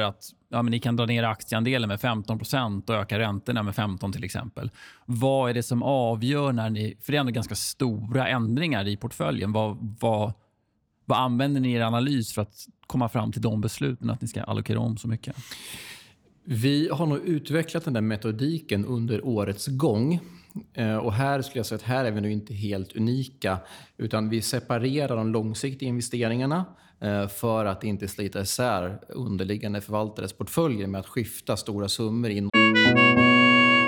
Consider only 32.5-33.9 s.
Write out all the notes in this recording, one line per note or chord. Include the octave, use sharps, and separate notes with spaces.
A2 C#5
B4
B2
C#5
B2 C#5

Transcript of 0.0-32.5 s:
att ja, men Ni kan dra ner aktieandelen med 15% och öka räntorna med 15 till exempel. Vad är det som avgör när ni... För det är ändå ganska stora ändringar i portföljen. Vad, vad, vad använder ni i er analys för att komma fram till de besluten att ni ska allokera om så mycket? Vi har nog utvecklat den där metodiken under årets gång. Eh, och här skulle jag säga att här är vi nu inte helt unika. Utan vi separerar de långsiktiga investeringarna eh, för att inte slita isär underliggande förvaltares portföljer med att skifta stora summor in